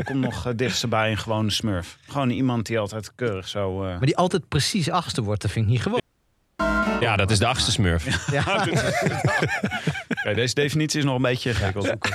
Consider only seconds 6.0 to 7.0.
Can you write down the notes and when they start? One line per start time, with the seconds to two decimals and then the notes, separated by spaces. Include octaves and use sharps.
6.59 A1 G#3 D#4 E5 C6 F6
6.82 G3 A3 D#4 F#4 A4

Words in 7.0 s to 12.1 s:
Ja, dat is de achtste smurf. Ja. Deze definitie is nog een beetje ingewikkeld.